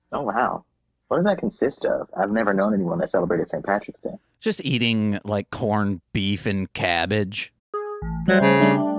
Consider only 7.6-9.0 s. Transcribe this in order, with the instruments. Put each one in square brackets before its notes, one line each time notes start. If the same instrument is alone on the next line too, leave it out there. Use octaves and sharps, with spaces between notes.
[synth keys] G#4
A1
[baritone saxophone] F#3 [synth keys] G3 A3 C5
[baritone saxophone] C#3
[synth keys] G3 A3 D4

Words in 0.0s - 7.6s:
Oh wow. What does that consist of? I've never known anyone that celebrated St. Patrick's Day. Just eating like corned beef and cabbage.